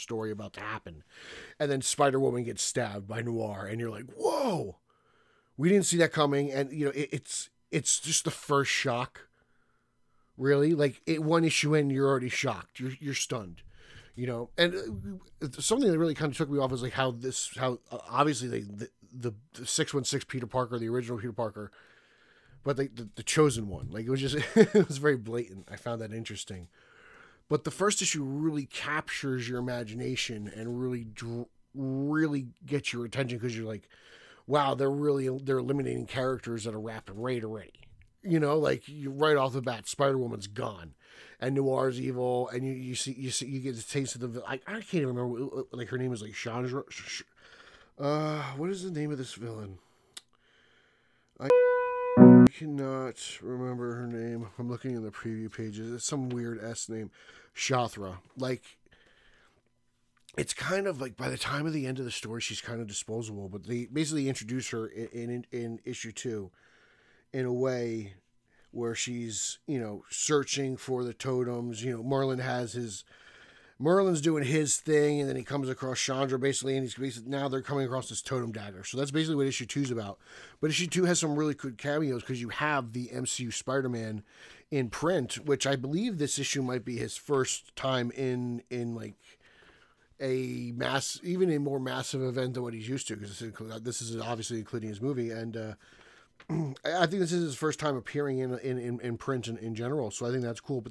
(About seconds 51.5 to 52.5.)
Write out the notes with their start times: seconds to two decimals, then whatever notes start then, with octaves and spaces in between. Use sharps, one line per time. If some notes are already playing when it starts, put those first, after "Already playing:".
Already playing: B4
52.17 B2 F#3 B3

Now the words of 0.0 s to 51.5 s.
story about to happen. And then Spider Woman gets stabbed by Noir, and you're like, whoa, we didn't see that coming. And you know, it, it's it's just the first shock. Really, like it, one issue in, you're already shocked. You're you're stunned you know and uh, something that really kind of took me off is like how this how uh, obviously they the, the, the 616 Peter Parker, the original Peter Parker, but the, the, the chosen one. Like it was just, it was very blatant. I found that interesting. But the first issue really captures your imagination and really, really gets your attention because you're like, wow, they're really, they're eliminating characters at a rapid rate already. You know, like you right off the bat, Spider Woman's gone, and Noir's evil, and you, you see you see you get the taste of the I, I can't even remember like her name is like Chandra uh, what is the name of this villain? I